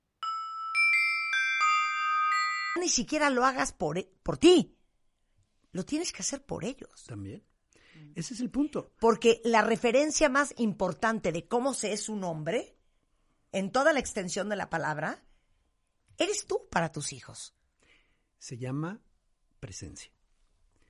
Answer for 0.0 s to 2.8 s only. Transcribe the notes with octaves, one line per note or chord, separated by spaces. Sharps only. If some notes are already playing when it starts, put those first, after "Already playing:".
E6
D7
C7
G6
D#6
B6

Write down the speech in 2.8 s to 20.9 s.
ni siquiera lo hagas por, e- por ti, lo tienes que hacer por ellos. También. Ese es el punto. Porque la referencia más importante de cómo se es un hombre, en toda la extensión de la palabra, eres tú para tus hijos. Se llama presencia.